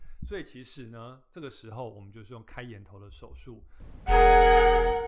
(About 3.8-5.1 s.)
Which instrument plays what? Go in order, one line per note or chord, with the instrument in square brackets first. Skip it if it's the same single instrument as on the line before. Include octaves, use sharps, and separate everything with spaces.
[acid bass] E1 [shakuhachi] G#4 [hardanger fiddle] A#4 [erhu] F#5